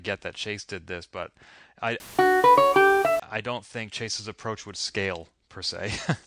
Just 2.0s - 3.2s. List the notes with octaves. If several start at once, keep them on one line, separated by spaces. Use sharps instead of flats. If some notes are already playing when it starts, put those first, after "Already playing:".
F#4
B4
C#5
G4
E5